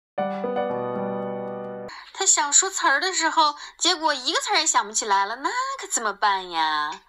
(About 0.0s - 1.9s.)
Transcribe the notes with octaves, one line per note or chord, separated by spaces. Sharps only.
G3 D5 F#5
B3
D5 F#5
B2
G3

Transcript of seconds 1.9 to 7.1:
她想说词儿的时候，结果一个词儿也想不起来了，那可怎么办呀？